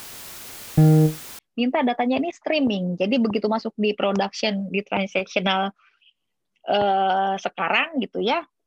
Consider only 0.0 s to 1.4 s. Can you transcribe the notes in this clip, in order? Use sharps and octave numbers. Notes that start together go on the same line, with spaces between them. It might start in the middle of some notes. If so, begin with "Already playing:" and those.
D#3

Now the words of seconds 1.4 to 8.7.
minta datanya ini streaming. Jadi begitu masuk di production di transactional uh, sekarang gitu ya,